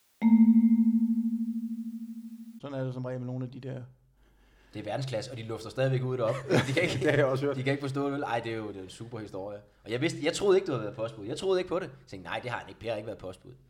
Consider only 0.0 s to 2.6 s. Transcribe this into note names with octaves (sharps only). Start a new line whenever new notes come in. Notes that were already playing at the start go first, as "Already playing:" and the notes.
A3 A#3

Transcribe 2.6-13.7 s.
Sådan er det som regel med nogle af de der Det er verdensklasse, og de lufter stadigvæk ud op. De kan ikke, Det har jeg også hørt. De kan ikke forstå det, vel? Ej, det er jo det er en super historie. Og jeg, vidste, jeg troede ikke, du havde været postbud. Jeg troede ikke på det. Jeg tænkte, nej, det har han ikke. Per har ikke været postbud.